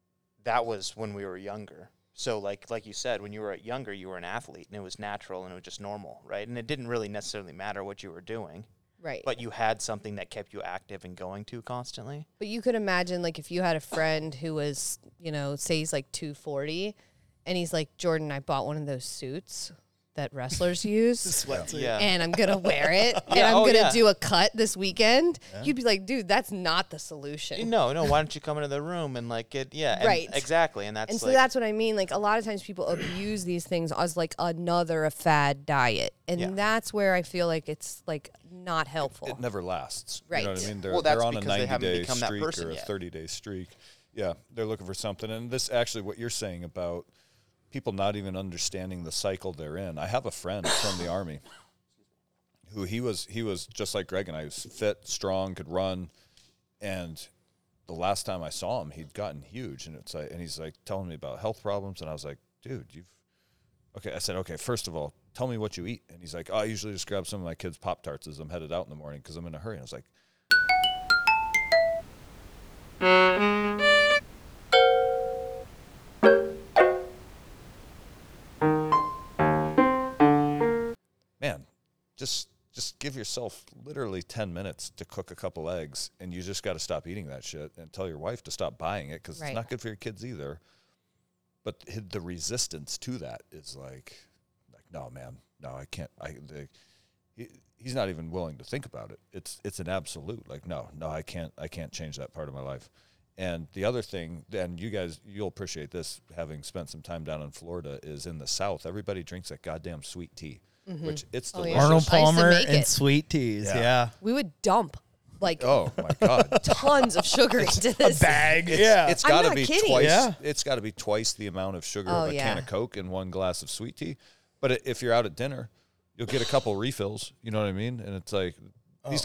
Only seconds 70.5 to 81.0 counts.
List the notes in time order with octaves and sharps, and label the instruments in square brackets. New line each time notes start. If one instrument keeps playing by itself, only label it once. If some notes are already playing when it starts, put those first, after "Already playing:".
[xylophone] F#6
F#5
F#7
F6
A5
C7
E5
[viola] F#3
G#3
D5
[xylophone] A#4 C5 F#5 F6
[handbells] A3 G4 A#4 C#5 G6
F#4 B4 C5 D#5 F5 G5
[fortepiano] D#3
C6
D#2
C4
D3
A#3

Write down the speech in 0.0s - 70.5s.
that was when we were younger so like like you said when you were younger you were an athlete and it was natural and it was just normal right? And it didn't really necessarily matter what you were doing. Right. but you had something that kept you active and going to constantly. But you could imagine, like, if you had a friend who was, you know, say he's like 240, and he's like, Jordan, I bought one of those suits that wrestlers use. yeah And I'm gonna wear it, and Yeah, I'm oh, gonna yeah. do a cut this weekend. You'd be like, dude, that's not the solution. No, no. Why don't you come into the room and like get yeah, and- Right. exactly, and that's And so like, that's what I mean. Like a lot of times people abuse these things as like another fad diet, and Yeah. that's where I feel like it's like not helpful. it never lasts. You know what I mean? They're, Well, that's they're on a because they 90 haven't day become that streak person or a yet. 30 day streak. Yeah, they're looking for something. And this actually, what you're saying about people not even understanding the cycle they're in. I have a friend from the army who he was he was just like Greg and I. Was fit, strong, could run, and the last time I saw him, he'd gotten huge, and it's like, and he's like telling me about health problems, and I was like, dude, you've Okay, I said, okay, first of all, tell me what you eat. And he's like, oh, I usually just grab some of my kids' Pop Tarts as I'm headed out in the morning because I'm in a hurry. And I was like,